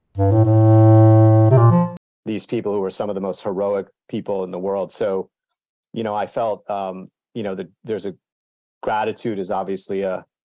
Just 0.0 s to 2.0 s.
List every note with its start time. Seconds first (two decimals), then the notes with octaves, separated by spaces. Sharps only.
0.18 G2
0.32 A2
0.45 A2
1.51 C3
1.58 A#2
1.71 F3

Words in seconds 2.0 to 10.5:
these people who were some of the most heroic people in the world. So, you know, I felt, um, you know, that there's a gratitude is obviously a